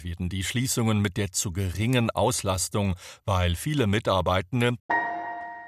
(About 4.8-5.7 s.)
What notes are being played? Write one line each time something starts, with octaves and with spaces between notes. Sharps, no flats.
F5 A#5 A#6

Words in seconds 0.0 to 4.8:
werden die Schließungen mit der zu geringen Auslastung, weil viele Mitarbeitende